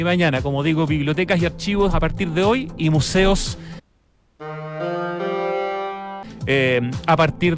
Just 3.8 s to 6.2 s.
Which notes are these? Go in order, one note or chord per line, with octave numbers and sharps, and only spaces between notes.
D#3
F3
G3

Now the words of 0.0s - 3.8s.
mañana, como digo, bibliotecas y archivos a partir de hoy y museos